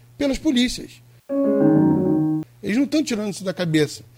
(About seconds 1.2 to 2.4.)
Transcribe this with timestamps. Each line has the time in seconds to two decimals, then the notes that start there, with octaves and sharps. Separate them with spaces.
1.29 C#4
1.44 G#3
1.60 D#3
1.75 F#2
1.90 F#3
2.05 D#3